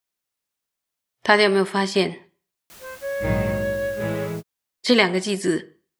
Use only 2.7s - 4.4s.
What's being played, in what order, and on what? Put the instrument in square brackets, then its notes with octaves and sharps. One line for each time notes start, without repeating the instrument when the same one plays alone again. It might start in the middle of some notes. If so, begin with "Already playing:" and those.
[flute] C5
C#5
[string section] A#1 G#2 D#3 F#3
A2 E3 G#3